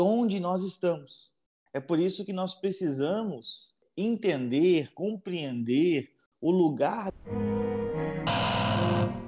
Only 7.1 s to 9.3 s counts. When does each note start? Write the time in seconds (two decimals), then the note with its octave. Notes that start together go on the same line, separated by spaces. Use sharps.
7.28 F2 G#2 B3 A#4
7.92 D#3 F#3 C#4
8.27 B1 G#2 B3
8.76 F3 G3 A#3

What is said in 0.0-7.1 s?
onde nós estamos. É por isso que nós precisamos entender, compreender o lugar